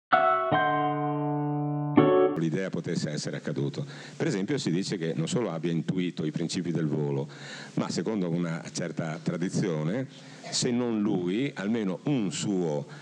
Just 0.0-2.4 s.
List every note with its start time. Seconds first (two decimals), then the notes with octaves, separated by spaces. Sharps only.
0.13 F#4 E5 F#5 E6 F#6
0.52 D3 D#5 F#5 C6 G6
1.97 D4 F#4 A4 C#5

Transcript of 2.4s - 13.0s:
l'idea potesse essere accaduto. Per esempio si dice che non solo abbia intuito i principi del volo, ma secondo una certa tradizione, se non lui, almeno un suo